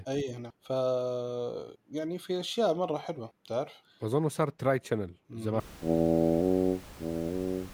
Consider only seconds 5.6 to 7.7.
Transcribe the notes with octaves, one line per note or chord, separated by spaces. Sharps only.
E2
F#2
E2
F#2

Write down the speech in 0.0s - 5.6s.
أي هنا ف يعني في أشياء مرة حلوة تعرف؟ أظن صار tri channel إذا ما.